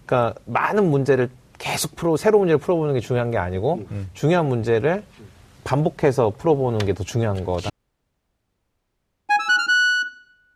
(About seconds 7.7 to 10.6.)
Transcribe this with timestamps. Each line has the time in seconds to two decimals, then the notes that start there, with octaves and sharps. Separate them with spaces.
9.30 G#5
9.39 E6
9.49 F#6
9.59 F6
9.68 F#6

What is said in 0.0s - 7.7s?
그러니까 많은 문제를 계속 풀어 새로운 문제를 풀어보는 게 중요한 게 아니고 중요한 문제를 반복해서 풀어보는 게 더 중요한 거다.